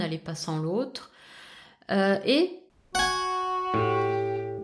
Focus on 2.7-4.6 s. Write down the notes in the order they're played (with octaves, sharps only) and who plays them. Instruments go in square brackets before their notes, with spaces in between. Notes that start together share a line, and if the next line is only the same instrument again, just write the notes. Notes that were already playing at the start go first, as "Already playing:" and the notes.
[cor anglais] F#4 [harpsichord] F#5 G#5
[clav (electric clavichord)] A2 [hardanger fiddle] G4